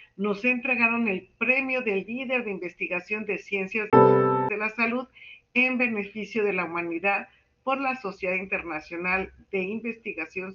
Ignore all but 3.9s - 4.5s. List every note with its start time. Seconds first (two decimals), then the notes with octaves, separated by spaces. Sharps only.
3.93 C3 G3 B3 A4